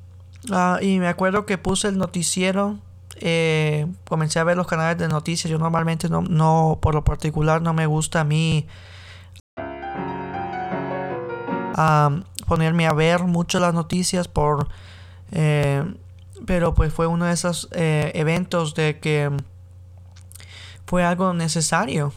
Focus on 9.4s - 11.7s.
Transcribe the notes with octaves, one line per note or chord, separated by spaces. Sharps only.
C#2 E5
G5
C#3 F#3
A#5
C#2 G5
F#5
C#3 F#3 E5
C#5
A#2 B4
A#4
F#3 A#3 C#4 A#4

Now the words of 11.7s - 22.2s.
ponerme a ver mucho las noticias por... Eh, pero pues fue uno de esos eh, eventos de que fue algo necesario.